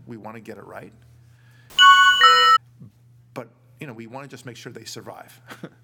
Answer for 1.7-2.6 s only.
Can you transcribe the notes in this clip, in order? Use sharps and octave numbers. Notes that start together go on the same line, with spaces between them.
C#6 F#6 F#7
B4 E6 A#6